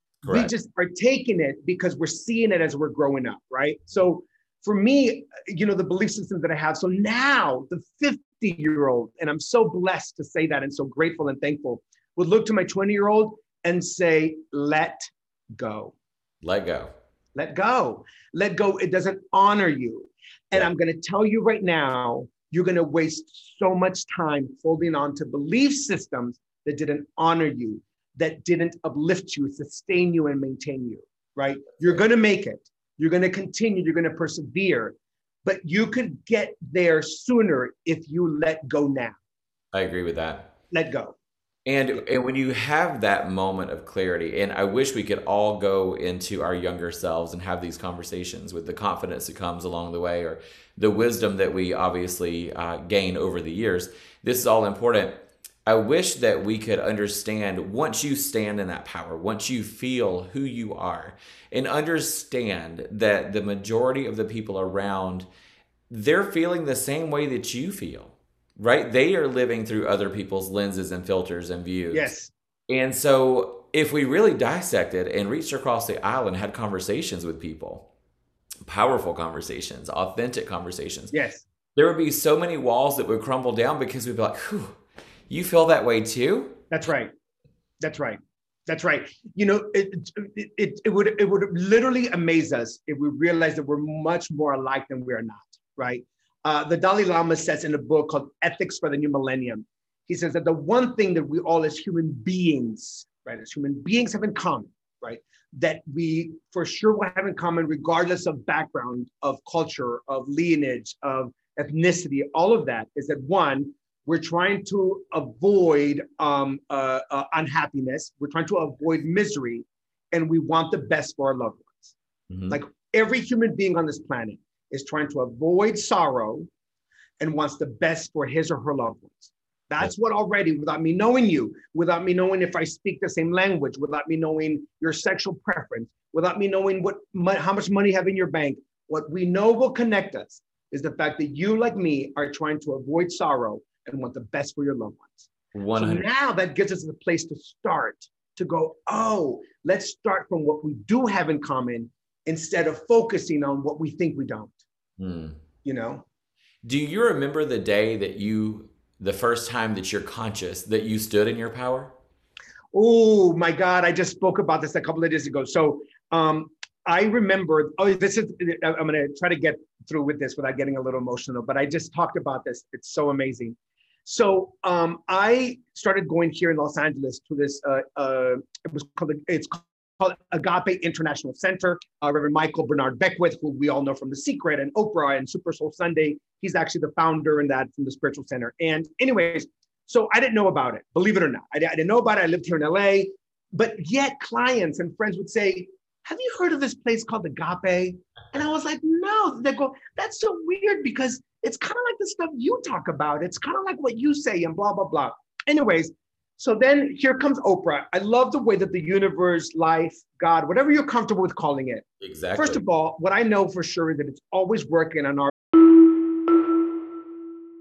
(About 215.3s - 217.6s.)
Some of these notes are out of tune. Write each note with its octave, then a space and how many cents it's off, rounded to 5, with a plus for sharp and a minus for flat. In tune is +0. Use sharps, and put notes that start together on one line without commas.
E4 -15
E4 +20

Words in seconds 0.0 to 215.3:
Correct. We just are taking it because we're seeing it as we're growing up, right? So for me, you know, the belief system that I have. So now the 50 year old, and I'm so blessed to say that and so grateful and thankful, would look to my 20 year old and say, let go. Let go. Let go. Let go. It doesn't honor you. And yeah. I'm going to tell you right now, you're going to waste so much time holding on to belief systems that didn't honor you, that didn't uplift you, sustain you, and maintain you, right? You're going to make it. You're going to continue. You're going to persevere. But you could get there sooner if you let go now. I agree with that. Let go. And and when you have that moment of clarity, and I wish we could all go into our younger selves and have these conversations with the confidence that comes along the way, or the wisdom that we obviously uh, gain over the years. This is all important. I wish that we could understand once you stand in that power, once you feel who you are, and understand that the majority of the people around they're feeling the same way that you feel right? They are living through other people's lenses and filters and views. Yes. And so if we really dissected and reached across the aisle and had conversations with people, powerful conversations, authentic conversations. Yes. There would be so many walls that would crumble down because we'd be like, Whew, you feel that way too? That's right. That's right. That's right. You know, it, it, it, it would it would literally amaze us if we realized that we're much more alike than we are not, right? Uh, the Dalai Lama says in a book called Ethics for the New Millennium, he says that the one thing that we all as human beings, right, as human beings have in common, right, that we for sure will have in common, regardless of background, of culture, of lineage, of ethnicity, all of that is that one, we're trying to avoid um, uh, uh, unhappiness, we're trying to avoid misery, and we want the best for our loved ones. Mm-hmm. Like every human being on this planet is trying to avoid sorrow and wants the best for his or her loved ones. That's what already, without me knowing you, without me knowing if I speak the same language, without me knowing your sexual preference, without me knowing what how much money you have in your bank, what we know will connect us is the fact that you, like me, are trying to avoid sorrow and want the best for your loved ones. 100. So now that gives us a place to start to go, oh, let's start from what we do have in common instead of focusing on what we think we don't. Hmm. You know? Do you remember the day that you, the first time that you're conscious that you stood in your power? Oh my God, I just spoke about this a couple of days ago. So um, I remember, oh, this is, I'm going to try to get through with this without getting a little emotional, but I just talked about this. It's so amazing. So um, I started going here in Los Angeles to this, uh, uh, it was called, it's called Agape International Center. Uh, Reverend Michael Bernard Beckwith, who we all know from The Secret and Oprah and Super Soul Sunday. He's actually the founder and that from the Spiritual Center. And anyways, so I didn't know about it, believe it or not. I, I didn't know about it. I lived here in LA, but yet clients and friends would say, have you heard of this place called Agape? And I was like, no. They go, that's so weird because it's kind of like the stuff you talk about. It's kind of like what you say and blah, blah, blah. Anyways, so then here comes Oprah. I love the way that the universe, life, God, whatever you're comfortable with calling it. Exactly. First of all, what I know for sure is that it's always working on our